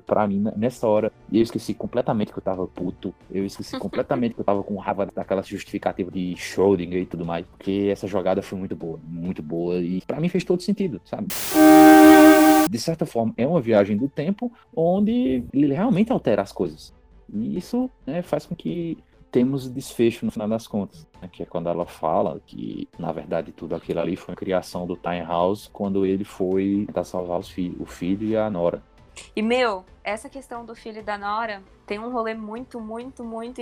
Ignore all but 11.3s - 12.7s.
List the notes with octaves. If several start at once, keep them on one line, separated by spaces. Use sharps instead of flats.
D#4 G4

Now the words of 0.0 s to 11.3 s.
Para mim, né, nessa hora, eu esqueci completamente que eu tava puto, eu esqueci completamente que eu tava com raiva daquela justificativa de Schrödinger e tudo mais, porque essa jogada foi muito boa, muito boa e para mim fez todo sentido, sabe?